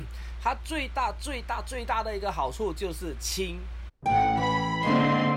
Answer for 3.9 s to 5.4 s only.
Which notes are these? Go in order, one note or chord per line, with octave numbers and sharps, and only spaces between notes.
A1 F#5 G5
E3 B5
D3 G#3 A#3 C4 D4 C6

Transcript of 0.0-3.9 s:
它最大最大最大的一个好处就是轻，